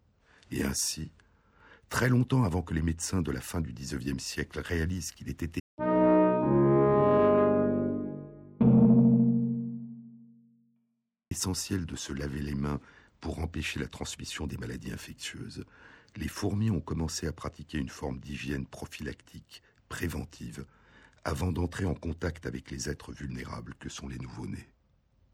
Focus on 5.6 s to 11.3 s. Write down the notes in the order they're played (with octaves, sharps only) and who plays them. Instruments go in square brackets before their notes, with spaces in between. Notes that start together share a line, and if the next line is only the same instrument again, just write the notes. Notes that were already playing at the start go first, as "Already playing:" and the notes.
[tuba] B1 [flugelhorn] D#4
[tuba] C#2 [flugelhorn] G#3
[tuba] G1
[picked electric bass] C3 F#3 A3 A#3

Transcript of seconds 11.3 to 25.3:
essentiel de se laver les mains pour empêcher la transmission des maladies infectieuses, les fourmis ont commencé à pratiquer une forme d'hygiène prophylactique, préventive, avant d'entrer en contact avec les êtres vulnérables que sont les nouveau-nés.